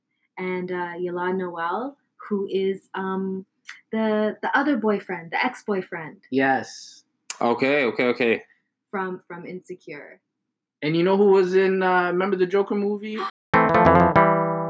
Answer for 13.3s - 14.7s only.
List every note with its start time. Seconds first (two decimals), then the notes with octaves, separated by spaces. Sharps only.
13.54 E3 A3 C4
13.69 E3
13.74 F3 A3
13.85 F2 E3
13.95 E3 F3
14.16 E3 G3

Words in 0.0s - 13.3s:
and uh, Y'lan Noel, who is um, the the other boyfriend, the ex boyfriend Yes. Okay, okay, okay. from from Insecure. And you know who was in? Uh, remember the Joker movie?